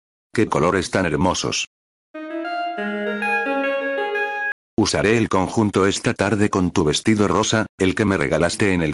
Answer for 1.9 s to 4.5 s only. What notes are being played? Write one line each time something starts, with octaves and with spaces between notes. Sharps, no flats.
D#4
E4
F5
G#3
A#4
G#5
C#4
C#5
A#4
G#4
G#5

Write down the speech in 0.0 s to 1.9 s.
¡Qué colores tan hermosos!